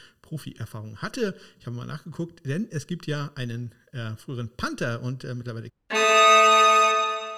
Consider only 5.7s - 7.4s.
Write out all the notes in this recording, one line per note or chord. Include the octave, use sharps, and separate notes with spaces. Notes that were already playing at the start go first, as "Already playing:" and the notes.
A3 D#6